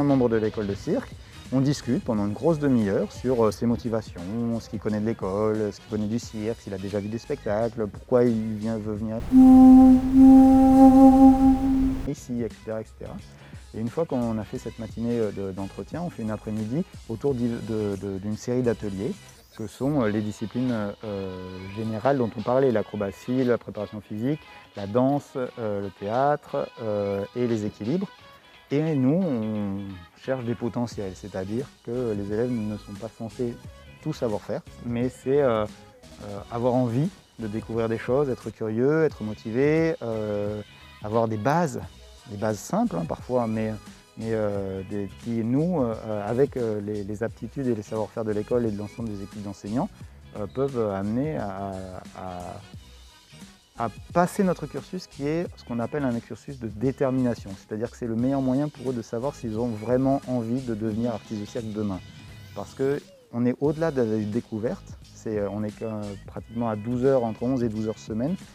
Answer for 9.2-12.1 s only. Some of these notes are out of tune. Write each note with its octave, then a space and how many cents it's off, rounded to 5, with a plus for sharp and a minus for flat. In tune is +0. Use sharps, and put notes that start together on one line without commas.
C4 -15
C4 +20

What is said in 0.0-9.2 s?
membre de l'école de cirque. On discute pendant une grosse demi-heure sur euh, ses motivations, ce qu'il connaît de l'école, ce qu'il connaît du cirque, s'il a déjà vu des spectacles, pourquoi il veut venir